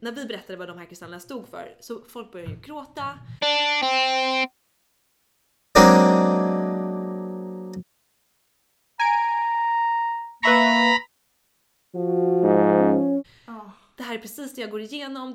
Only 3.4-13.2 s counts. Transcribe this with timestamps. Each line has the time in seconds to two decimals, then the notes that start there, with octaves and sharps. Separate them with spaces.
3.43 D4
3.83 C4
5.75 F#3 G#3 A#3 C4 D4 D#4
9.00 G#5 A#5 D7
10.43 A#3 B4 E5 A#5 B5 C#6
11.96 F3 F#4
12.43 G#2
12.79 C#4